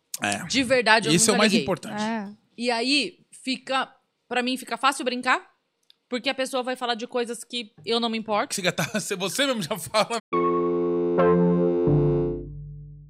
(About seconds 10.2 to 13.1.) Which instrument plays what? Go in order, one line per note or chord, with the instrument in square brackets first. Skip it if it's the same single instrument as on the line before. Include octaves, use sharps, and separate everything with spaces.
[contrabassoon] F2 [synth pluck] C#6
[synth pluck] F3 A4 C5
G#1 D3